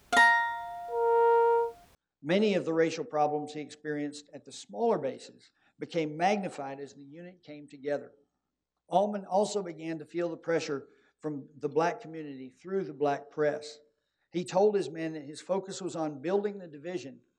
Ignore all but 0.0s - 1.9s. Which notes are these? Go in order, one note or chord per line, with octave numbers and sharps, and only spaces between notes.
F5 A#5
A#4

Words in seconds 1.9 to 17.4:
Many of the racial problems he experienced at the smaller bases became magnified as the unit came together. Almond also began to feel the pressure from the black community through the black press. He told his men that his focus was on building the division,